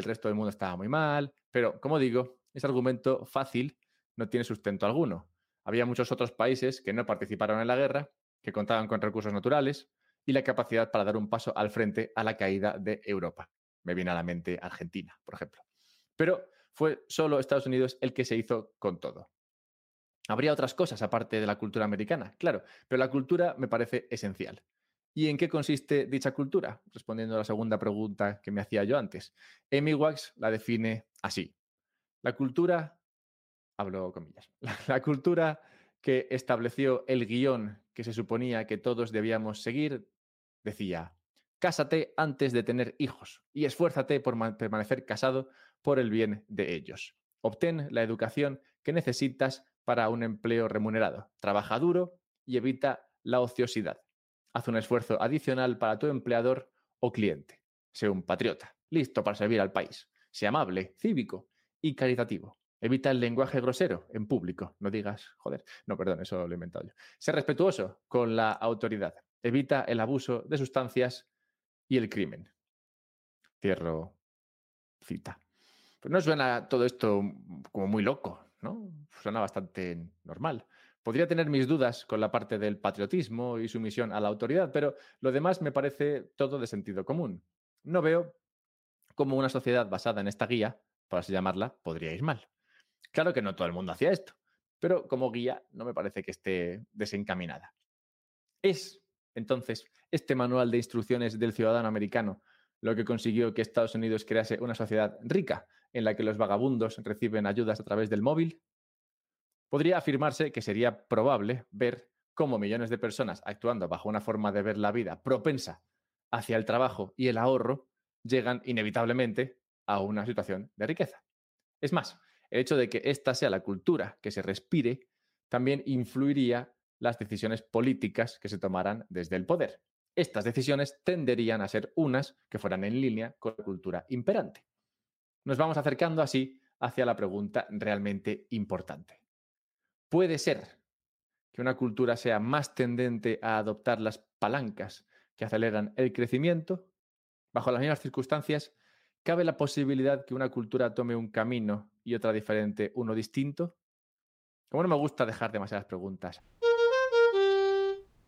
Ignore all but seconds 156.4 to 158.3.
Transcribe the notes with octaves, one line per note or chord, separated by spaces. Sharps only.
A#4
A#4
C5
A#4
G4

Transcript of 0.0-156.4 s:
el resto del mundo estaba muy mal, pero como digo, ese argumento fácil no tiene sustento alguno había muchos otros países que no participaron en la guerra, que contaban con recursos naturales y la capacidad para dar un paso al frente a la caída de Europa. Me viene a la mente Argentina, por ejemplo. Pero fue solo Estados Unidos el que se hizo con todo. Habría otras cosas aparte de la cultura americana, claro, pero la cultura me parece esencial. ¿Y en qué consiste dicha cultura? Respondiendo a la segunda pregunta que me hacía yo antes. Amy Wax la define así. La cultura hablo comillas, la, cultura que estableció el guion que se suponía que todos debíamos seguir, decía, cásate antes de tener hijos y esfuérzate por permanecer casado por el bien de ellos. Obtén la educación que necesitas para un empleo remunerado. Trabaja duro y evita la ociosidad. Haz un esfuerzo adicional para tu empleador o cliente. Sé un patriota, listo para servir al país. Sé amable, cívico y caritativo. Evita el lenguaje grosero en público. No digas, joder, no, perdón, eso lo he inventado yo. Sé respetuoso con la autoridad. Evita el abuso de sustancias y el crimen. Cierro cita. Pues no suena todo esto como muy loco, ¿no? Suena bastante normal. Podría tener mis dudas con la parte del patriotismo y sumisión a la autoridad, pero lo demás me parece todo de sentido común. No veo cómo una sociedad basada en esta guía, por así llamarla, podría ir mal. Claro que no todo el mundo hacía esto, pero como guía no me parece que esté desencaminada. Es, entonces, este manual de instrucciones del ciudadano americano lo que consiguió que Estados Unidos crease una sociedad rica en la que los vagabundos reciben ayudas a través del móvil? Podría afirmarse que sería probable ver cómo millones de personas actuando bajo una forma de ver la vida propensa hacia el trabajo y el ahorro llegan inevitablemente a una situación de riqueza. Es más, el hecho de que esta sea la cultura que se respire también influiría las decisiones políticas que se tomaran desde el poder. Estas decisiones tenderían a ser unas que fueran en línea con la cultura imperante. Nos vamos acercando así hacia la pregunta realmente importante. ¿Puede ser que una cultura sea más tendente a adoptar las palancas que aceleran el crecimiento? Bajo las mismas circunstancias, ¿cabe la posibilidad que una cultura tome un camino y otra diferente, uno distinto? Como no me gusta dejar demasiadas preguntas